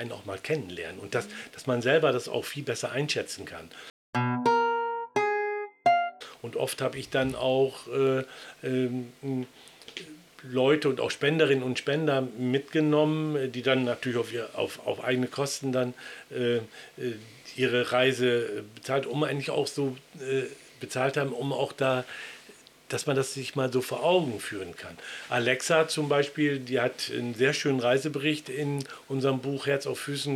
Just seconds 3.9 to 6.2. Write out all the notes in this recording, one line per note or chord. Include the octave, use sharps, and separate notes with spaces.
B2
A#4
G#4
F5